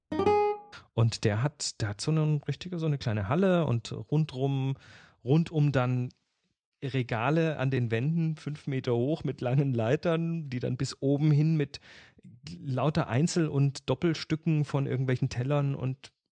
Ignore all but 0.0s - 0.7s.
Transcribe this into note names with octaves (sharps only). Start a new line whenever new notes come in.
D#4
G4
G#4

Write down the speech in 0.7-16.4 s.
und der hat, der hat so eine richtige, so eine kleine Halle und rundrum, rundum dann Regale an den Wänden, fünf Meter hoch mit langen Leitern, die dann bis oben hin mit lauter Einzel- und Doppelstücken von irgendwelchen Tellern und